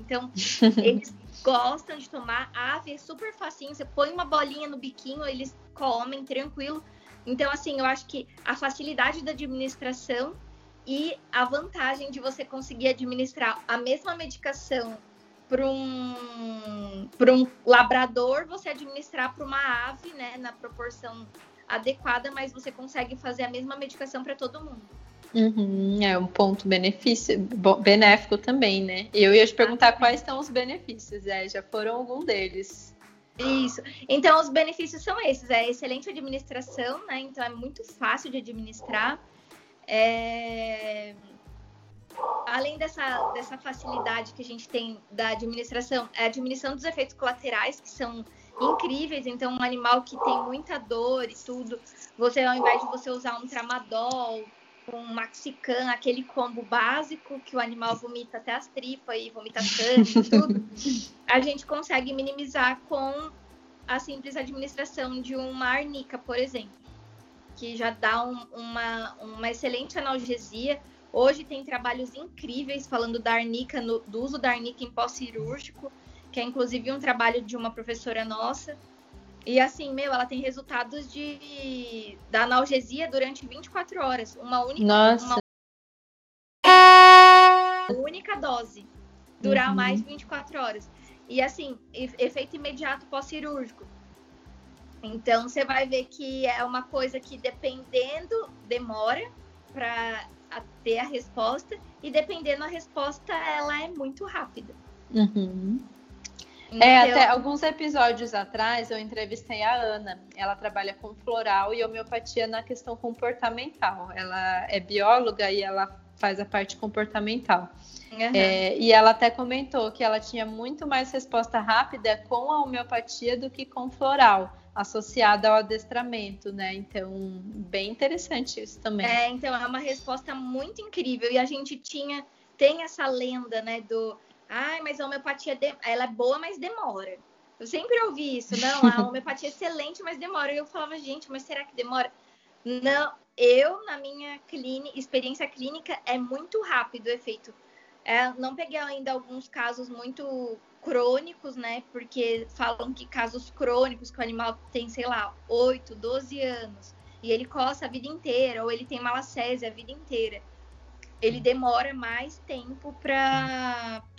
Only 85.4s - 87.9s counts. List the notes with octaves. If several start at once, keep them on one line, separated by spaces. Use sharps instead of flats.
F#4